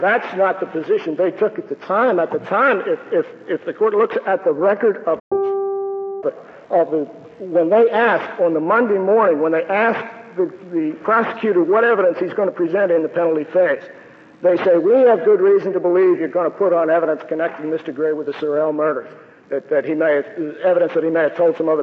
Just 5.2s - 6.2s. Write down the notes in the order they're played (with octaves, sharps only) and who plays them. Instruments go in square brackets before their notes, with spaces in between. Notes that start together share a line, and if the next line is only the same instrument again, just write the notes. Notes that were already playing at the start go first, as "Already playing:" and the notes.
[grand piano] G4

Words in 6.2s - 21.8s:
the, of the, when they asked on the Monday morning, when they asked the, the prosecutor what evidence he's going to present in the penalty phase, They say, we have good reason to believe you're going to put on evidence connecting Mr. Gray with the Sorrell murders. That, that he may have, evidence that he may have told some other